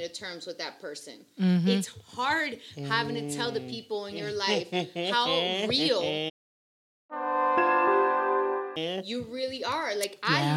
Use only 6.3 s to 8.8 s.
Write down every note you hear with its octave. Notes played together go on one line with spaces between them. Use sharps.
B3 D4 C5
F4 G#6 E7
G4